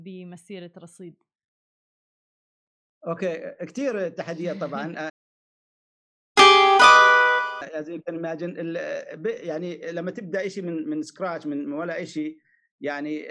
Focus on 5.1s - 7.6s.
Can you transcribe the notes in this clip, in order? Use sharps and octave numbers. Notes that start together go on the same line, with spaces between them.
G4 G#4
B4 D#5 D6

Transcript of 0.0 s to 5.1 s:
بمسيرة رصيد؟ okay كثير تحديات طبعا.